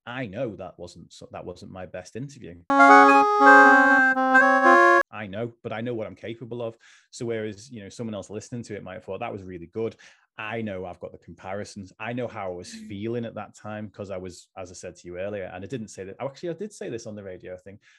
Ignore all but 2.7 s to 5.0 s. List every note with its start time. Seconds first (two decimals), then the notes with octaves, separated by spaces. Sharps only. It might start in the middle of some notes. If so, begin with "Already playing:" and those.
Already playing: C#4
2.79 F5
2.89 G#4 F#5
3.08 G#5
3.14 G#4
3.40 C#4
3.46 C5
3.64 C4
3.90 C4
4.15 C4
4.34 C5
4.40 C4 C#5
4.65 F4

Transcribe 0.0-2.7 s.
I know that wasn't that wasn't my best interview.